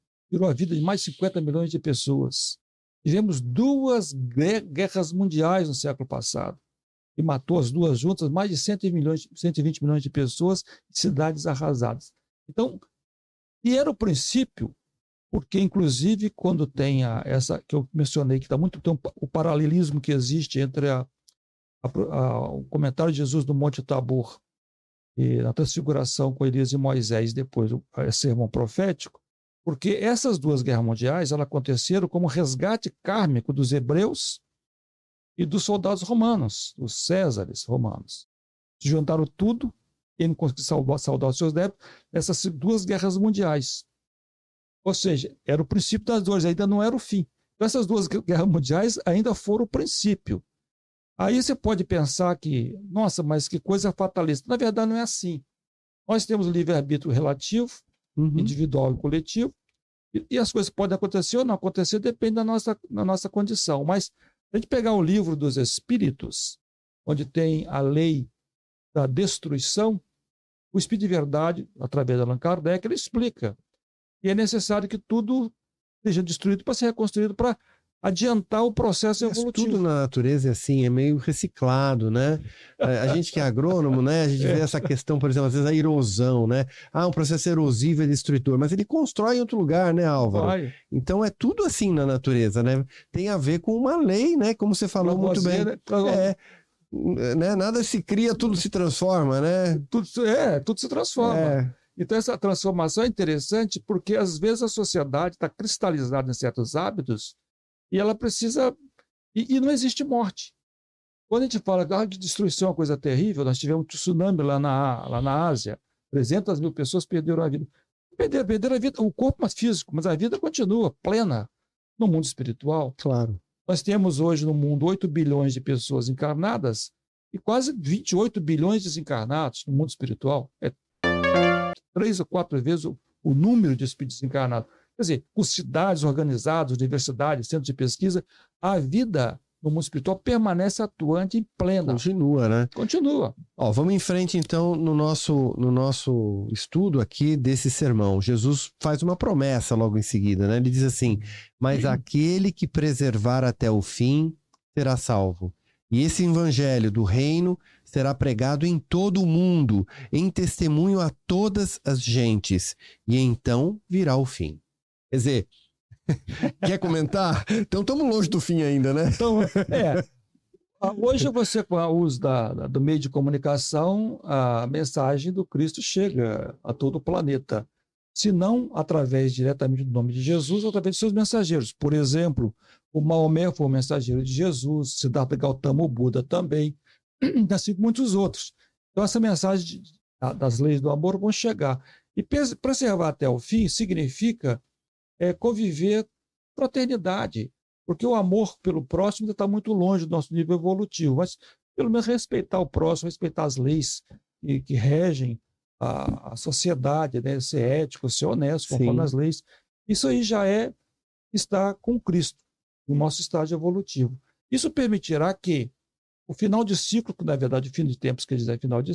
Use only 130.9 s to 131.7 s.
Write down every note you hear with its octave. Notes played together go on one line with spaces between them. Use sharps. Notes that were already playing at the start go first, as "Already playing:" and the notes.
F2 D5
C#5
F3 F5
D5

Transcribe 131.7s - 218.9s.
três ou quatro vezes o, o número de espíritos desencarnados. Quer dizer, com cidades organizadas, universidades, centros de pesquisa, a vida no mundo espiritual permanece atuante e plena. Continua, né? Continua. Ó, vamos em frente então no nosso, no nosso estudo aqui desse sermão. Jesus faz uma promessa logo em seguida, né? Ele diz assim: Mas aquele que preservar até o fim será salvo. E esse evangelho do reino será pregado em todo o mundo, em testemunho a todas as gentes, e então virá o fim. Quer dizer, quer comentar? Então estamos longe do fim ainda, né? Então, é. Hoje você, com o uso da, do meio de comunicação, a mensagem do Cristo chega a todo o planeta se não através diretamente do nome de Jesus, através de seus mensageiros. Por exemplo, o Maomé foi o mensageiro de Jesus, Siddhartha Gautama, o Buda também, assim como muitos outros. Então, essa mensagem das leis do amor vão chegar. E preservar até o fim significa é, conviver fraternidade, porque o amor pelo próximo ainda está muito longe do nosso nível evolutivo, mas pelo menos respeitar o próximo, respeitar as leis que, que regem a, a sociedade, né? ser ético, ser honesto, conforme Sim. as leis. Isso aí já é estar com Cristo, no nosso estágio evolutivo. Isso permitirá que o final de ciclo, que na verdade o fim de tempos quer dizer final de